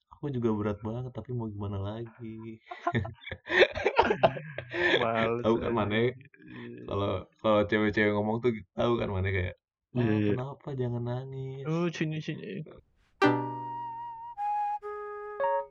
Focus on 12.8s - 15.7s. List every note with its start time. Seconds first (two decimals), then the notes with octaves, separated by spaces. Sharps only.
13.22 B2 D4 G4 A#5
14.37 G#5
14.83 G#4
15.40 C#5 A#5